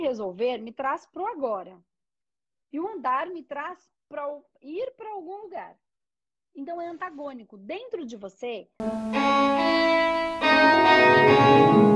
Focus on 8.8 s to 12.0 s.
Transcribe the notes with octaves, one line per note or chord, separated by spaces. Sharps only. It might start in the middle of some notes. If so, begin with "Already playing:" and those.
Already playing: A3
C#4
E4
C#4 D#4
C#4
E4
F#4
D#4 F#4
B3
C#3
C#3
B2 C#4
C#3
D#3
E3
G#3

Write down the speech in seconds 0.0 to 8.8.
resolver me traz pro agora. E o andar me traz para ir para algum lugar. Então, é antagônico. Dentro de você,